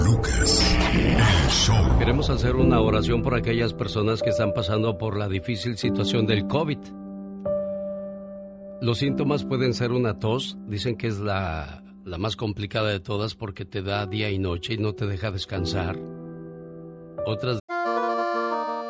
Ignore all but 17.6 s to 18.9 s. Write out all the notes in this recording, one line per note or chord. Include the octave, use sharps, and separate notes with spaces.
F4 F5
A#3 D5
B4
F4
D5
F4
A#3
D#4
A#3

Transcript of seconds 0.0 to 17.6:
Lucas. El show. Queremos hacer una oración por aquellas personas que están pasando por la difícil situación del COVID. Los síntomas pueden ser una tos, dicen que es la, la más complicada de todas porque te da día y noche y no te deja descansar. Otras